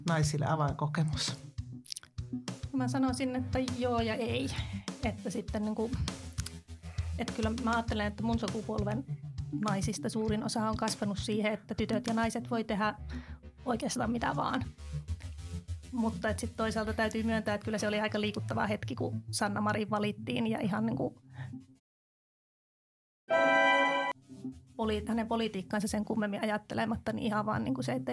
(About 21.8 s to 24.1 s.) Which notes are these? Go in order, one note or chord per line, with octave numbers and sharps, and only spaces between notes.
C#4 E5 G5 B5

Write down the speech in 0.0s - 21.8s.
naisille avainkokemus? Mä sanoisin, että joo ja ei. Että sitten niin kuin, että kyllä mä ajattelen, että mun sukupolven naisista suurin osa on kasvanut siihen, että tytöt ja naiset voi tehdä oikeastaan mitä vaan. Mutta sitten toisaalta täytyy myöntää, että kyllä se oli aika liikuttava hetki, kun Sanna Marin valittiin ja ihan niin kuin